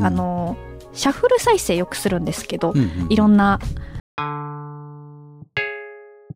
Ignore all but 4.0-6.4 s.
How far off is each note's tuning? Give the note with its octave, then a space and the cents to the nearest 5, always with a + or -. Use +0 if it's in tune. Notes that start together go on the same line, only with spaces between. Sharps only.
D3 +0 G#5 -15
G#4 +0 C#5 +0 F5 -45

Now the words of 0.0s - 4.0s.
あのシャッフル再生よくするんですけど、うんうんいろんな